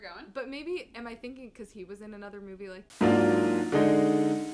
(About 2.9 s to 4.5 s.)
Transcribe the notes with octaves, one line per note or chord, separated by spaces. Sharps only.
G#2 F#3 A#3 D4 F4
D3 G#3 D#4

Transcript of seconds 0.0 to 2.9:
going. But maybe am I thinking cuz he was in another movie like